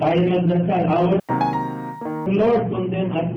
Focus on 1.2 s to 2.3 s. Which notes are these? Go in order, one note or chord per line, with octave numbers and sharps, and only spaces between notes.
C3 D#3 F#3 A#3 A#5
G#5
A#5
D#3 A#3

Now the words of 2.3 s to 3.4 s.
Lord, condemn us